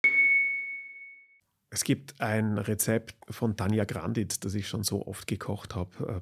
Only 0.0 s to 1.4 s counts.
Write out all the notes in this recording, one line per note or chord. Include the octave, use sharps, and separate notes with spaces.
C#7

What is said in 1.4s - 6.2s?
Es gibt ein Rezept von Tanja Grandit, das ich schon so oft gekocht habe äh,